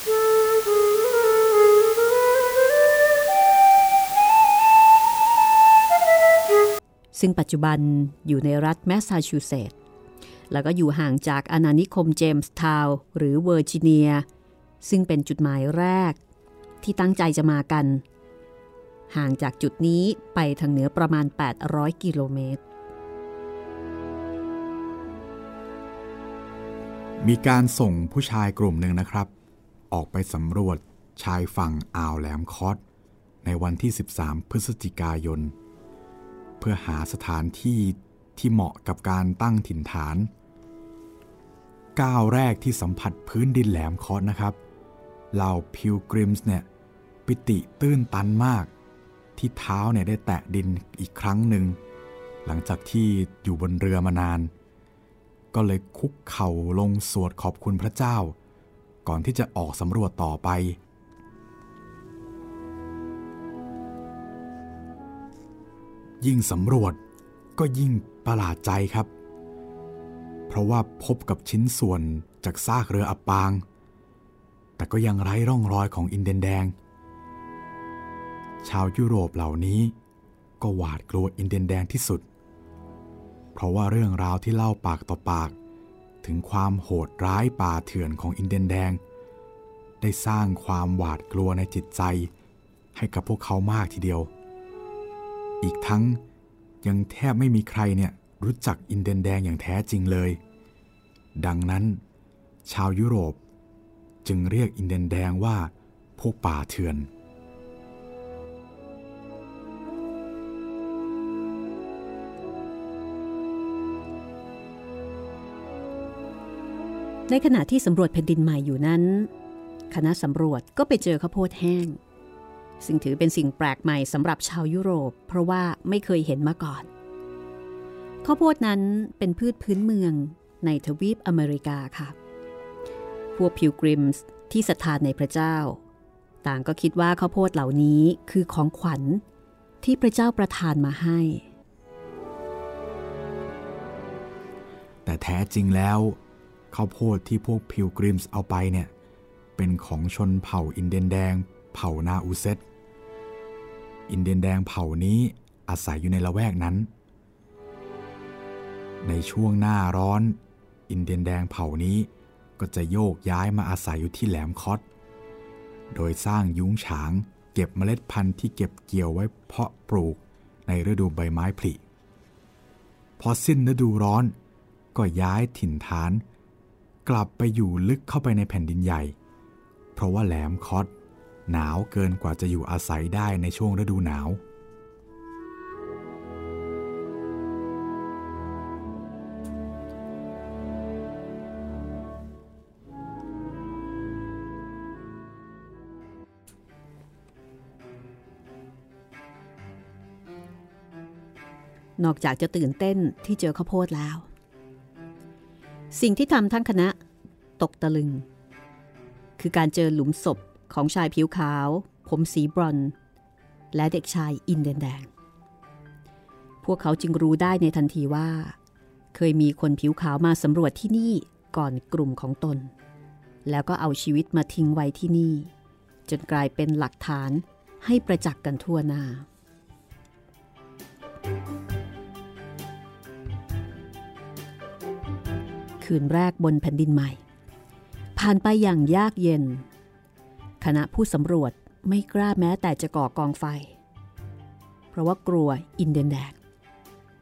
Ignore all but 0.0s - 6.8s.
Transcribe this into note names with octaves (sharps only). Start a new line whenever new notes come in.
A4
G#4
A4
B4
A#4
A4
G#4
A4
A#4
B4
C5
B4
C5
D5
G5
G#5
A5
G#5
A5
A#5
A5
A#5
A5
F5
F5
E5
E5
G#4